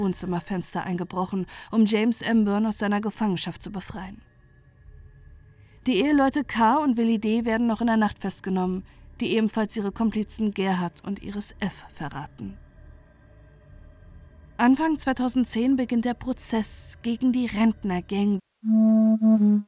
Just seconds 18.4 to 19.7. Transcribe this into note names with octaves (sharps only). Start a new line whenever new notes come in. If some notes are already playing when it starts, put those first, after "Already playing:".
A3
A3
G#3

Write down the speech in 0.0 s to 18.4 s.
Wohnzimmerfenster eingebrochen, um James M. Byrne aus seiner Gefangenschaft zu befreien. Die Eheleute K. und Willi D. werden noch in der Nacht festgenommen, die ebenfalls ihre Komplizen Gerhard und Iris F. verraten. Anfang 2010 beginnt der Prozess gegen die Rentnergang,